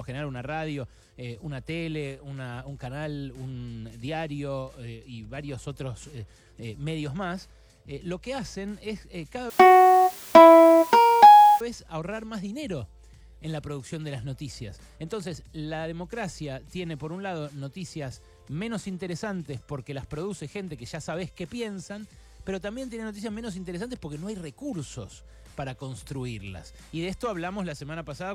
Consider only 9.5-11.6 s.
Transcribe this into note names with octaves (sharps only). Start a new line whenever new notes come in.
F#4
E4
A#4
G#5